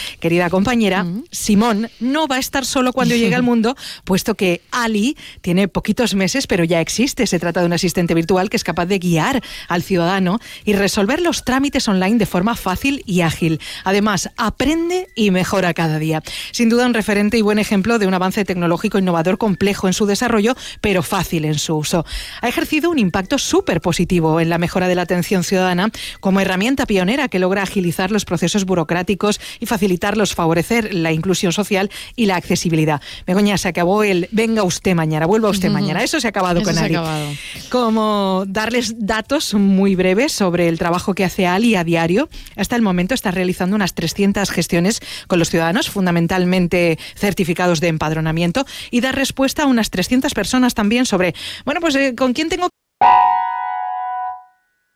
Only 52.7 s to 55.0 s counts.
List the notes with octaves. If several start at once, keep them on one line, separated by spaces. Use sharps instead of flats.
F#5 G#5 A#5 B5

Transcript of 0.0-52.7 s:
querida compañera, Simón no va a estar solo cuando llegue al mundo, puesto que Ali tiene poquitos meses, pero ya existe. Se trata de un asistente virtual que es capaz de guiar a al ciudadano y resolver los trámites online de forma fácil y ágil. Además, aprende y mejora cada día. Sin duda un referente y buen ejemplo de un avance tecnológico innovador complejo en su desarrollo, pero fácil en su uso. Ha ejercido un impacto súper positivo en la mejora de la atención ciudadana como herramienta pionera que logra agilizar los procesos burocráticos y facilitarlos, favorecer la inclusión social y la accesibilidad. Begoña, se acabó el venga usted mañana, vuelva usted mañana. Eso se ha acabado Eso con Ari. acabado. Como darles datos muy breves sobre el trabajo que hace Ali a diario. Hasta el momento está realizando unas 300 gestiones con los ciudadanos, fundamentalmente certificados de empadronamiento, y da respuesta a unas 300 personas también sobre, bueno, pues eh, con quién tengo